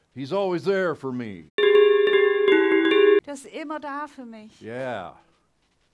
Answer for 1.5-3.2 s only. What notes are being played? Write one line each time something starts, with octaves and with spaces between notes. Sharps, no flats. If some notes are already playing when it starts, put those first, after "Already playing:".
G#4
G4
G#4
G#4
G4
G4
E4
G4
G4
G#4